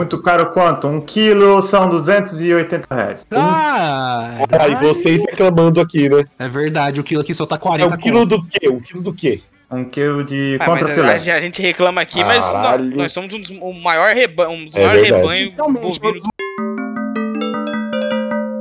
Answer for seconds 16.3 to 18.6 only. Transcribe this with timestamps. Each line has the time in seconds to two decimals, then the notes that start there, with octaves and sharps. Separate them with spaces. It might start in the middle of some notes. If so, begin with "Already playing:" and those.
16.39 G4
16.58 A3
16.78 C4
16.96 A3
17.16 A3 A4
17.35 D4
17.41 B4
17.54 A3
17.67 D5
17.74 A3
17.93 A3 C5
18.02 D5
18.11 A3 C5
18.31 A3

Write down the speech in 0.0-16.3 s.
Muito caro quanto? Um quilo são 280 reais. Ah, Aí vocês reclamando aqui, né? é verdade, o quilo aqui só tá É 40 um quilo do quê? Um quilo do quê? Um quilo de Ah, contrafilé. a, a gente reclama aqui, mas nós, Caralho. nós somos um dos, o maior rebanho, um dos É maiores rebanhos um dos do